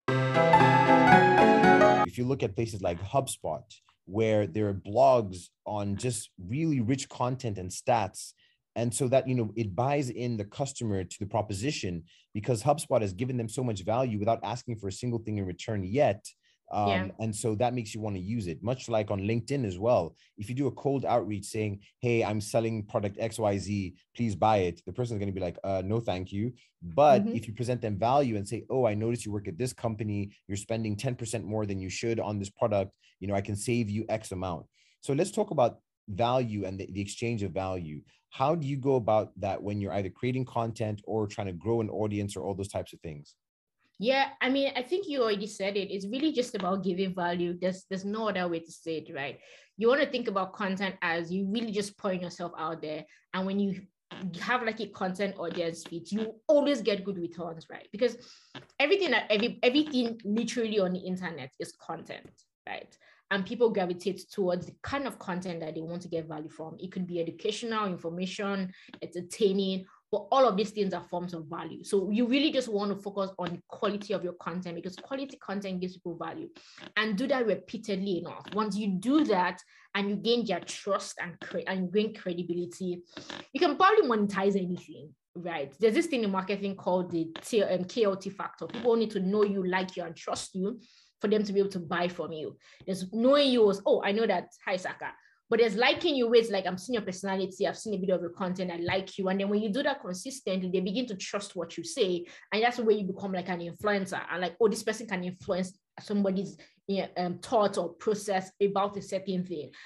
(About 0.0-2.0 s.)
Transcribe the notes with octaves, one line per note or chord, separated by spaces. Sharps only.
C3
E3 C4 E4
A5
C3 G#5
E3 C4 E4
F#5
F#3 G#5
A3 C#4 E4 G#5
F#3 F#5
D#5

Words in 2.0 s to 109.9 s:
If you look at places like HubSpot, where there are blogs on just really rich content and stats, and so that you know it buys in the customer to the proposition because HubSpot has given them so much value without asking for a single thing in return yet um, yeah. And so that makes you want to use it, much like on LinkedIn as well. If you do a cold outreach saying, Hey, I'm selling product XYZ, please buy it, the person is going to be like, uh, No, thank you. But mm-hmm. if you present them value and say, Oh, I noticed you work at this company, you're spending 10% more than you should on this product, you know, I can save you X amount. So let's talk about value and the, the exchange of value. How do you go about that when you're either creating content or trying to grow an audience or all those types of things? Yeah, I mean, I think you already said it. It's really just about giving value. There's there's no other way to say it, right? You want to think about content as you really just pouring yourself out there. And when you have like a content audience feed, you always get good returns, right? Because everything that every everything literally on the internet is content, right? And people gravitate towards the kind of content that they want to get value from. It could be educational, information, entertaining, but all of these things are forms of value. So you really just want to focus on the quality of your content because quality content gives people value and do that repeatedly enough. Once you do that and you gain their trust and, cre- and gain credibility, you can probably monetize anything. Right. There's this thing in marketing called the T- um, KLT factor. People need to know you, like you, and trust you for them to be able to buy from you. There's knowing you as, oh, I know that, hi, Saka but there's liking you ways like I'm seeing your personality, I've seen a bit of your content, I like you. And then when you do that consistently, they begin to trust what you say. And that's where you become like an influencer. And like, oh, this person can influence somebody's you know, um, thought or process about a certain thing.